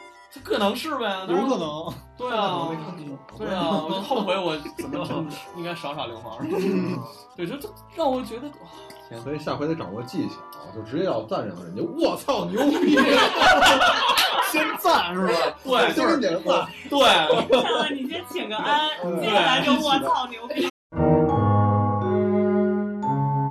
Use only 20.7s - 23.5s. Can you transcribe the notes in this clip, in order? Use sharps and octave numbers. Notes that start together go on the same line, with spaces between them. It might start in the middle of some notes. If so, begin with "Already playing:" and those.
E2 D#3
G#2 B2 G#5 C#6
G#3 F#4
C#3 A5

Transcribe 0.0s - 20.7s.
这可能是呗，有可能。对啊。对啊，我就后悔我怎么真应该少耍流氓。对，这这让我觉得哇，所以下回得掌握技巧，就直接要赞扬人家。我操，牛逼！先赞是吧？对，就是你点个赞。对，看了你先请个安，接下来就我操牛逼。